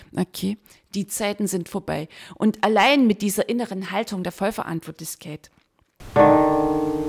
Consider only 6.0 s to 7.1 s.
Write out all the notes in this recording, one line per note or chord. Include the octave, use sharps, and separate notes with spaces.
D3 D#3